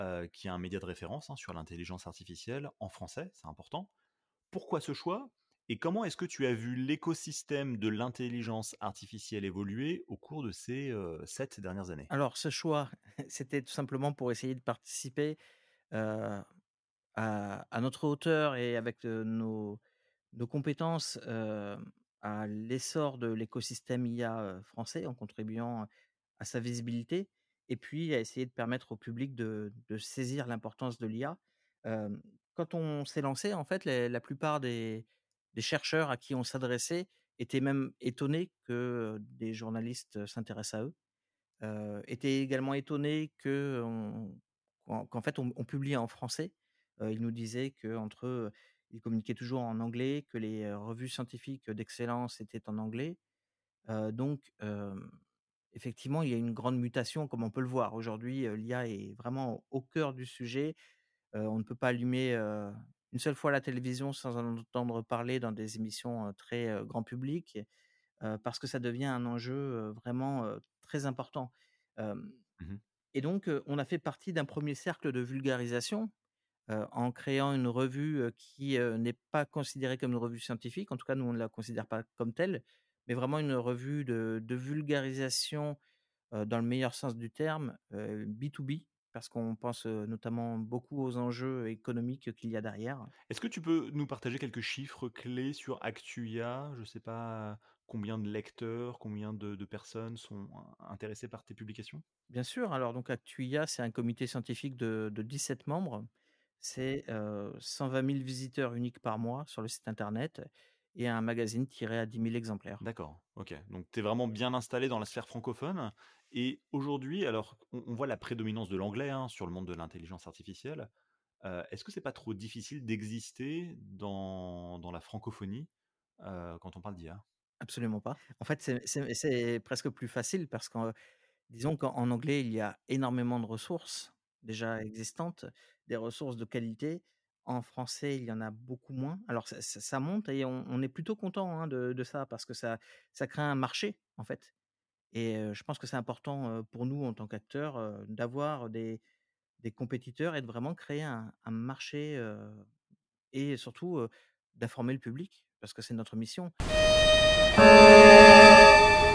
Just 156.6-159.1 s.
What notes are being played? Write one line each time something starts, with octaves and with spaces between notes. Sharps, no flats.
D#5
G#3 A3 G#4 C#5 D#5 A5 D6